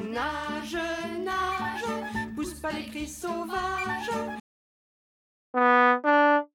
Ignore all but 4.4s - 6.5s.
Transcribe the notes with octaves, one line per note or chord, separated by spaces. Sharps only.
B3
D4